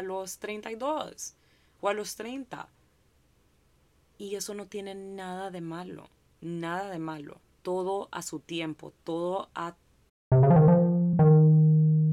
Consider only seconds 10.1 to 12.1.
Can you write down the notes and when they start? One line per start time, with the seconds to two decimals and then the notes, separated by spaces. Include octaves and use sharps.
10.32 C3
10.43 C#3
10.50 F3
10.56 D#3
10.68 F3
11.19 D#3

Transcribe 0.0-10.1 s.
los 32 o a los 30. Y eso no tiene nada de malo, nada de malo. Todo a su tiempo, todo a